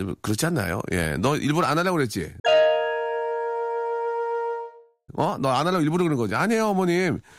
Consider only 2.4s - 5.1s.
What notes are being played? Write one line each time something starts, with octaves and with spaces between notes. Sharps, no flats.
A#4 D#5 F5 G#6